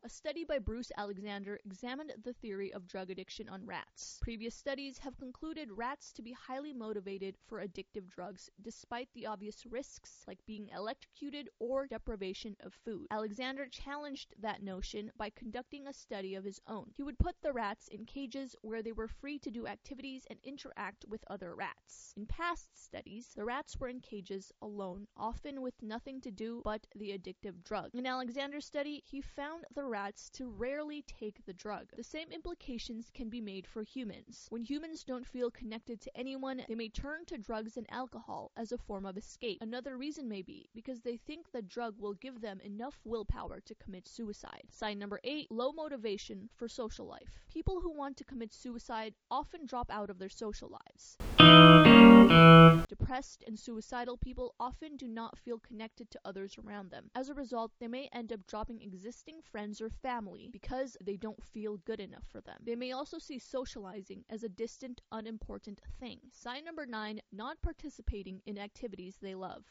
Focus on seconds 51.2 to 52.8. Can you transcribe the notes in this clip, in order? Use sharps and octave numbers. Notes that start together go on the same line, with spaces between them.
E3 D#4
G3 A#3 C#4
E3